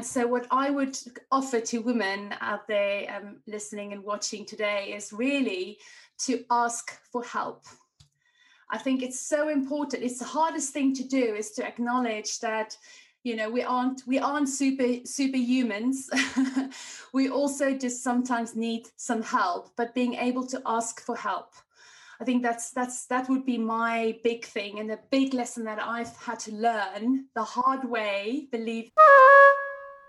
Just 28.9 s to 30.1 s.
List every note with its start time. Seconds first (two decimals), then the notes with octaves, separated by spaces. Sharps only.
28.98 D#5
29.08 C#5
29.18 C5
29.28 C#5